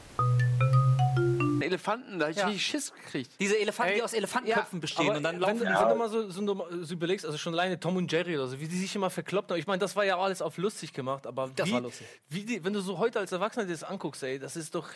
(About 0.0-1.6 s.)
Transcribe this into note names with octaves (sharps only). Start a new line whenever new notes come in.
B2
A6
C3
D#6
F#5
F4
D4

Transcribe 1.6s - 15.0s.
Elefanten, da hab ich Ja. richtig Schiss gekriegt. Diese Elefanten, die Ey, aus Elefantenköpfen bestehen Aber und dann wenn, laufen wenn die du so. mal so, so, so, so überlegst, also schon alleine Tom und Jerry oder so, wie die sich immer verkloppt haben. Ich meine, das war ja alles auf lustig gemacht, aber Das wie, war lustig. Wie die, wenn du so heute als Erwachsener dir das anguckst, ey, das ist doch